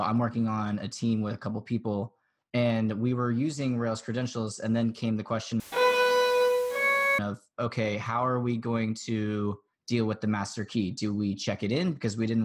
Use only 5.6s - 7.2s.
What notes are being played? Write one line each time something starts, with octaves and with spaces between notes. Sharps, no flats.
B4
C#5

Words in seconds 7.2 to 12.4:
of, okay, how are we going to deal with the master key? Do we check it in because we didn't